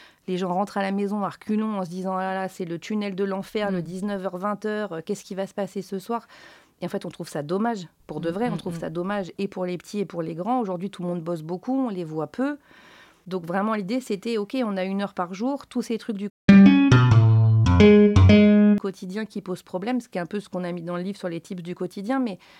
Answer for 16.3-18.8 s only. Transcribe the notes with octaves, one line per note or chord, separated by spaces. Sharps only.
G3
C#4
B2
A2
F2
G#3
F#2
G#3